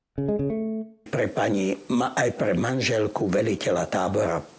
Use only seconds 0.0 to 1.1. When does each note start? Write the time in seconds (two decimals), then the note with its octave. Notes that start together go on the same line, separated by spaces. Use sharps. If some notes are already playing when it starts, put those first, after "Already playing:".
0.18 C#3
0.28 G#3
0.39 C#3
0.50 A3